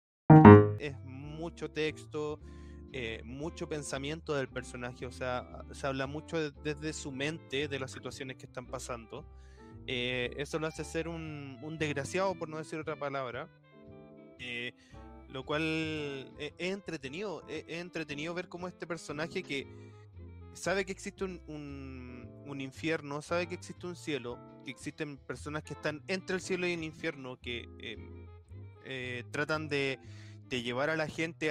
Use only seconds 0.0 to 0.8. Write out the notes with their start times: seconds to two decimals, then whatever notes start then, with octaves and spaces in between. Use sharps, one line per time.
0.30 D#3
0.45 G#2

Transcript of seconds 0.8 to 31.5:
es mucho texto, mucho pensamiento del personaje. O sea, se habla mucho de- desde su mente de las situaciones que están pasando. Eh, eso lo hace ser un, desgraciado, por no decir otra palabra. Eh, lo cual eh, es entretenido. Es, entretenido ver cómo este personaje que sabe que existe un, un- infierno, sabe que existe un cielo, que existen personas que están entre el cielo y el infierno, que tratan de, llevar a la gente